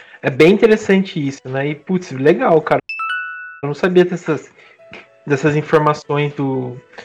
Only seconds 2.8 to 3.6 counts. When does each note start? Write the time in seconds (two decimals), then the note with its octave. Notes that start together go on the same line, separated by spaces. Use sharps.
2.89 E7
2.99 E6
3.10 F#6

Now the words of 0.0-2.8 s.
é, bem interessante isso, né? E, putz, legal, cara.